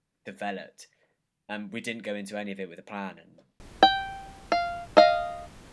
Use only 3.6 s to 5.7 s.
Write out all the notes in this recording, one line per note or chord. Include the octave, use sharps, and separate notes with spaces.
G5
F5
D#5 F5